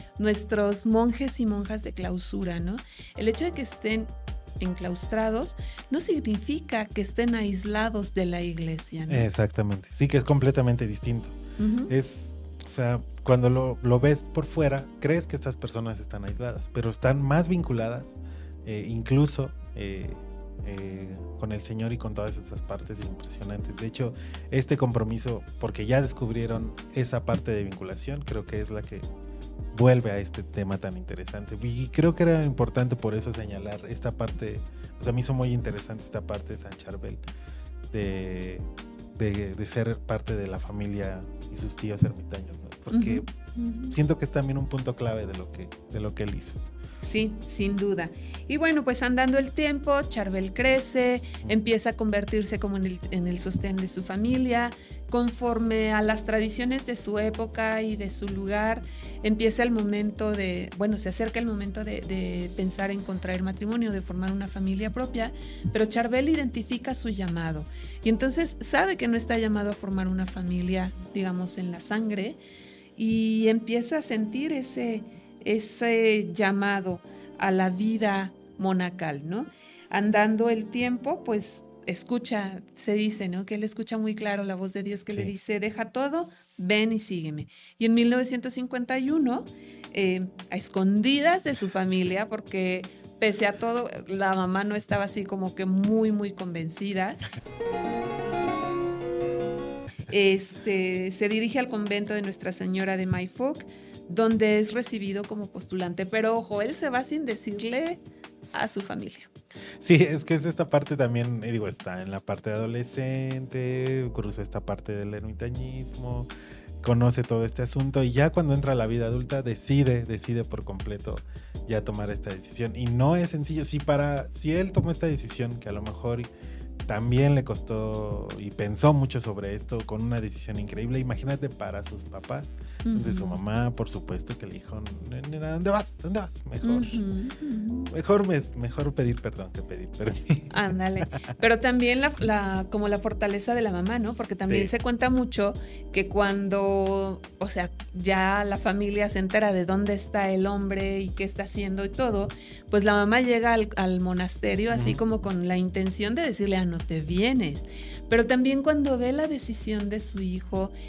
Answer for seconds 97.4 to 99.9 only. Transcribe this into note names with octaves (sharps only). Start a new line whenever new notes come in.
B2 G#4
A#4
F#3
F4 G#4
A#3 D#4
F4
C#3 F#4
G#4
F#4 A#4
G#3
F4 G#4
C#4 D#4 F#4
C#3 F4
F3
B3
C#3
G#3
C#4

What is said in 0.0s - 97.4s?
nuestros monjes y monjas de clausura, ¿no? El hecho de que estén enclaustrados no significa que estén aislados de la iglesia, ¿no? Exactamente. Sí, que es completamente distinto. Ujú. Es, sea, cuando lo, lo ves por fuera, crees que estas personas están aisladas, pero están más vinculadas, eh, incluso eh, eh, con el Señor y con todas estas partes impresionantes. De hecho, este compromiso, porque ya descubrieron esa parte de vinculación, creo que es la que vuelve a este tema tan interesante. Y creo que era importante por eso señalar esta parte, o sea, me hizo muy interesante esta parte de San Charbel, de, de, de ser parte de la familia y sus tíos ermitaños, ¿no? porque Siento que es también un punto clave de lo que, de lo que él hizo. Sí, sin duda. Y bueno, pues andando el tiempo, Charbel crece, empieza a convertirse como en el, en el sostén de su familia, conforme a las tradiciones de su época y de su lugar, empieza el momento de, bueno, se acerca el momento de, de pensar en contraer matrimonio, de formar una familia propia, pero Charbel identifica su llamado y entonces sabe que no está llamado a formar una familia, digamos, en la sangre y empieza a sentir ese ese llamado a la vida monacal, ¿no? Andando el tiempo, pues escucha, se dice, ¿no? Que él escucha muy claro la voz de Dios que le dice, deja todo, ven y sígueme. Y en 1951, eh, a escondidas de su familia, porque pese a todo, la mamá no estaba así como que muy, muy convencida,